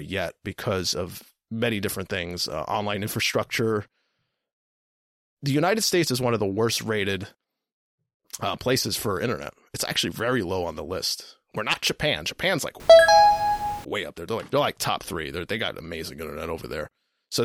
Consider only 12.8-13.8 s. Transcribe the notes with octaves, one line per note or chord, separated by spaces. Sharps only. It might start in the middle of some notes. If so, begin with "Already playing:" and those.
E5
G#6
G#5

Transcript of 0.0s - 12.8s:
yet because of many different things uh, online infrastructure. The United States is one of the worst rated uh, places for internet. It's actually very low on the list. We're not Japan. Japan's like